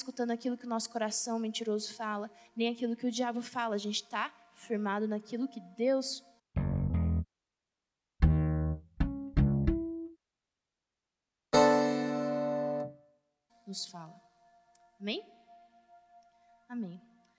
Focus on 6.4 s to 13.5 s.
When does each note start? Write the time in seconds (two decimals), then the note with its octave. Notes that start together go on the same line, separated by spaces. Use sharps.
6.56 F#1 E2
6.94 E2 G#3
8.22 D#2
9.00 C#4
9.37 C#2 D4
9.67 E4
11.53 D3 B3 A4 C5 D5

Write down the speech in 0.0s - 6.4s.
escutando aquilo que o nosso coração mentiroso fala, nem aquilo que o diabo fala. A gente está firmado naquilo que Deus